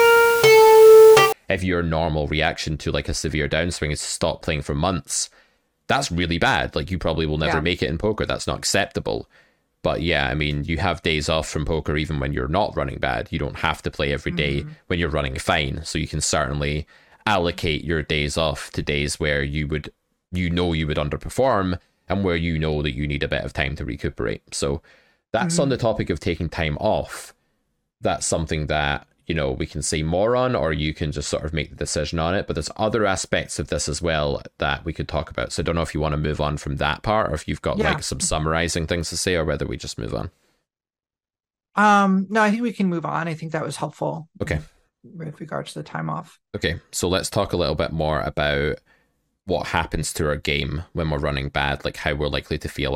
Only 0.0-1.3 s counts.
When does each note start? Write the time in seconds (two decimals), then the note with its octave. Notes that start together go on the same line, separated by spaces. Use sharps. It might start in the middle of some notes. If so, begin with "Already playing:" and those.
Already playing: A#4
0.44 A4
1.17 G4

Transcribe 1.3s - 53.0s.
if your normal reaction to like a severe downswing is to stop playing for months, that's really bad. Like you probably will never Yeah. make it in poker. That's not acceptable. But yeah, I mean, you have days off from poker even when you're not running bad. You don't have to play every day mm-hmm. when you're running fine. So you can certainly allocate your days off to days where you would, you know, you would underperform and where you know that you need a bit of time to recuperate. So that's on the topic of taking time off. That's something that, you know, we can say more on, or you can just sort of make the decision on it. But there's other aspects of this as well that we could talk about. So I don't know if you want to move on from that part or if you've got Yeah. like some summarizing things to say or whether we just move on. um no i think we can move on i think that was helpful Okay. with regards to the time off Okay, so let's talk a little bit more about what happens to our game when we're running bad, like how we're likely to feel